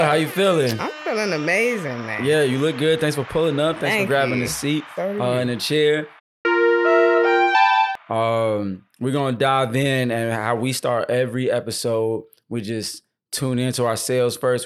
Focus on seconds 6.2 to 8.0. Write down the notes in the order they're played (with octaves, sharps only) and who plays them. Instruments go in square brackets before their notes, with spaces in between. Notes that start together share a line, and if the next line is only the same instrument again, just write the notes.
[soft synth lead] F4 [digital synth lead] A#4
[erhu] E5
G5
[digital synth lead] A5 [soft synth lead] B5